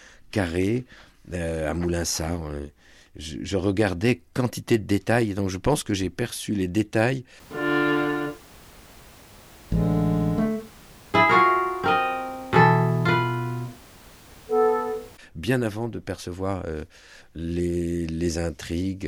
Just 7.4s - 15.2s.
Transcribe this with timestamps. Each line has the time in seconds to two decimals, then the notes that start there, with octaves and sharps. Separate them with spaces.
7.54 D3 F4
9.72 A1 D3 G#3
10.38 A3
11.14 E4 G#4
11.29 F4 F#4 A#4
11.84 C4 A#4 D#5
12.53 B2 E3 A4
13.05 F4 B4
14.49 B3 A4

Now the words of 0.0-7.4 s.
carrée, euh, à Moulinsart. Je, regardais quantité de détails, et donc je pense que j'ai perçu les détails